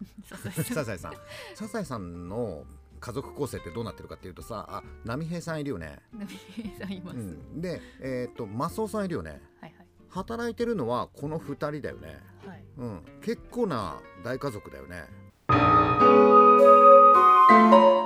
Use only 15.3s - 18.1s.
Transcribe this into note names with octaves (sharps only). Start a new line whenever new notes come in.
F1 A#1 D#6
G#3 B3 C#4
C#5
F#4 C6
A3 F4 B6
C#5 A#5 B5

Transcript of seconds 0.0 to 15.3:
サザエさん。サザエさん。の家族構成ってどうなってるかっていうとさあ波平さんいるよね。波平さんいます、うん、でえっ、ー、とマスオさんいるよね。はいはい。働いてるのはこの2人だよね、はい。うん、結構な大家族だよね。